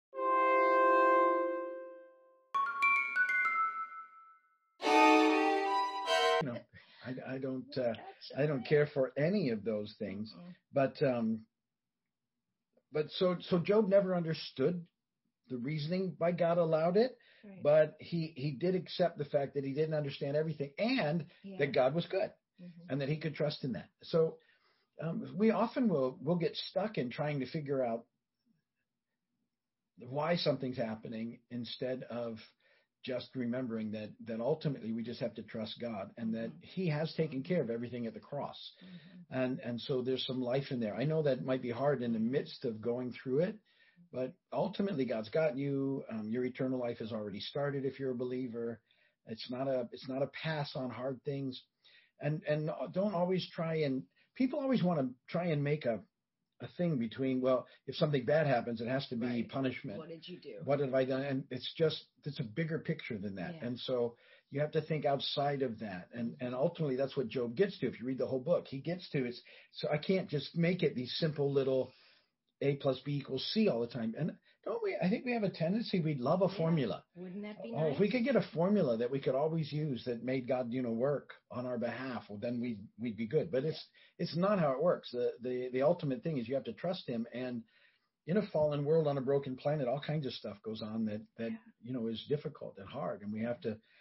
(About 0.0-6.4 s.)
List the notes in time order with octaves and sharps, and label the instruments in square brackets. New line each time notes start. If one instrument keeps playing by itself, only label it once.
[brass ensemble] E4 F4 G4 C5
[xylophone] C#6
F6
D7
C#7
F#6
C7
E6
[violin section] D#4 F#4 A4 A5 D6 D#6
G4
B5
A#4 E5 F#5 C6 F#6 G6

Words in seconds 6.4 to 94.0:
know, I, I don't. Uh, I don't care for any of those things. Mm-mm. But um, but so so Job never understood the reasoning why God allowed it, Right. but he he did accept the fact that he didn't understand everything and Yeah. that God was good Mhm. and that he could trust in that. So um, we often will will get stuck in trying to figure out why something's happening instead of just remembering that that ultimately we just have to trust God and that Mhm. He has taken care of everything at the cross Mhm. and and so there's some life in there. I know that might be hard in the midst of going through it, but ultimately God's got you. Um, your eternal life has already started if you're a believer. It's not a it's not a pass on hard things, and and don't always try and people always want to try and make a a thing between well if something bad happens it has to be Right. punishment What did you do? what have I done? And it's just it's a bigger picture than that. Yeah. And so you have to think outside of that. And and ultimately that's what Job gets to. If you read the whole book, he gets to it's so I can't just make it these simple little A plus B equals C all the time. And don't we I think we have a tendency we'd love a Yeah. formula. Wouldn't that be Oh, nice? if we could get a formula that we could always use that made God, you know, work on our behalf, well, then we'd we'd be good. But it's it's not how it works. The the the ultimate thing is you have to trust Him. And in a fallen world on a broken planet, all kinds of stuff goes on that that Yeah. you know is difficult and hard, and we have to